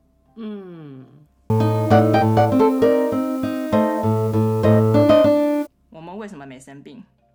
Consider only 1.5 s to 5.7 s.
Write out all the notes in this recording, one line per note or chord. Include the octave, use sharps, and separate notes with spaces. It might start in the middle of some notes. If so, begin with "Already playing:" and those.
Already playing: A2
D#4
A2 D5 F#5
D#5 G5
A2
D5 F#5
C4
A4 C5
D#4 A#4 D5
C4
D#4
A3 C5 D#5
A2
A2
A2 C5 D#5
D4
C5 D#5
D4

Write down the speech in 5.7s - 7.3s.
我们为什么没生病？